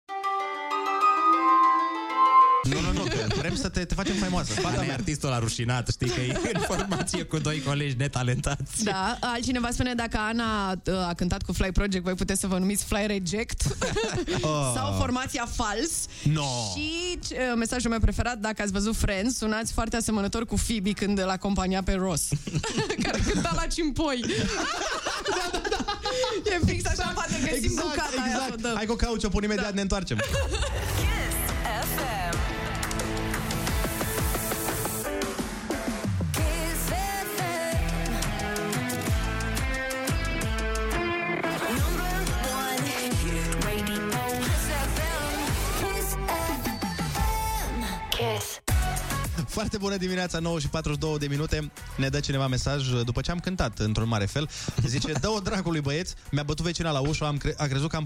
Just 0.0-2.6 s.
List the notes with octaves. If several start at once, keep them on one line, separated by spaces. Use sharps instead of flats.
G4
G4
D4
D4
G4 D#6
G4 E6
G4 D#6
E4
C4
E4
E4
E4
A4
C4
C4
B3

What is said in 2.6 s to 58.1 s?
Nu, nu, nu, că vrem să te, te facem faimoasă. Fata Ana e mea. artistul la rușinat, știi că e în formație cu doi colegi netalentați. Da, altcineva spune dacă Ana uh, a cântat cu Fly Project, voi puteți să vă numiți Fly Reject Oh. sau formația Fals. No. Și uh, mesajul meu preferat, dacă ați văzut Friends, sunați foarte asemănător cu Phoebe când îl acompania pe Ross, care cânta la cimpoi. da, da, da. E fix așa, poate găsim Exact, bucata aia să o exact. dăm. Hai cu cauciu, pun imediat, da. ne întoarcem. Foarte bună dimineața, 9 și 42 de minute. Ne dă cineva mesaj după ce am cântat într-un mare fel. Zice, dă-o dracului băieți, mi-a bătut vecina la ușă, am cre- a crezut că am